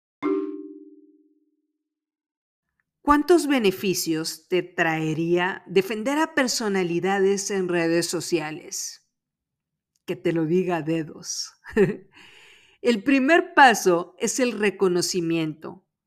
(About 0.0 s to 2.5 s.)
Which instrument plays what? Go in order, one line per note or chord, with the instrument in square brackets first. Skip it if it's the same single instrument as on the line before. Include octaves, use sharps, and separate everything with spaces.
[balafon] D4 D#4 F4 G4